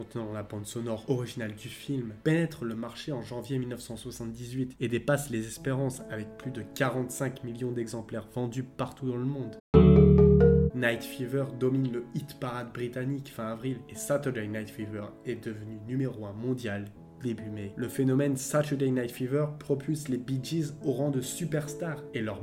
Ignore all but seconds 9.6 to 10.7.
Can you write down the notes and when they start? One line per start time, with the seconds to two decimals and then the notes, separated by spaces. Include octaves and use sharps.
9.74 D#2 D3 F#3 A3 A4
9.96 G#4
10.18 G#4
10.40 A#4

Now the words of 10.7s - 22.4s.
Night Fever domine le hit parade britannique fin avril et Saturday Night Fever est devenu numéro 1 mondial Le phénomène Saturday Night Fever propulse les Bee Gees au rang de superstars et leur